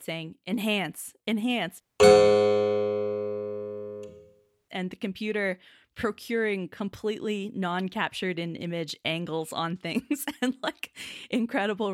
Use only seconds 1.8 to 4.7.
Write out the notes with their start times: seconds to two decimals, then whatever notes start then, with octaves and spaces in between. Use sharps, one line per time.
2.00 G#2 F#5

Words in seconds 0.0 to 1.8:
saying "enhance, enhance,"